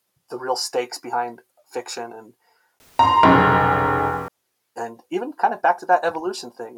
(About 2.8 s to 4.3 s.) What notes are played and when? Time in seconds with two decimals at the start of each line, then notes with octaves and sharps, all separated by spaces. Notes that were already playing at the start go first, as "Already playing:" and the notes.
2.99 A#5 C6
3.23 F1 B1 C#3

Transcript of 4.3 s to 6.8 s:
and even kind of back to that evolution thing.